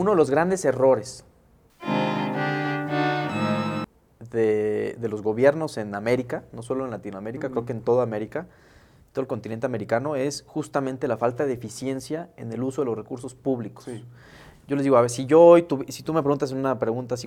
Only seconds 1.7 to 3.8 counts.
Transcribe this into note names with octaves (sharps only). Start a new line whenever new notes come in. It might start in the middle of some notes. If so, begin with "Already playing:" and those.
C3 D#3 G#3 C4 D4 F4
D3 D4 G4 G#4
D3 D4 D#4 F#4
A2 D#3 F3 G#3 D#4 E6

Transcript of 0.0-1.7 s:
Uno de los grandes errores